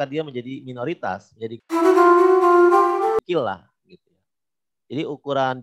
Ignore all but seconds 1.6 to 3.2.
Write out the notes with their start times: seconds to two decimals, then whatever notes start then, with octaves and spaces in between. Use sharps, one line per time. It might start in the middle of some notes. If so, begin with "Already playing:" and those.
1.71 E4
1.83 F#4
1.95 F4
2.17 F#4
2.41 F4
2.71 G4
3.01 A4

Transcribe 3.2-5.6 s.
kilah. Gitu ya. Jadi ukuran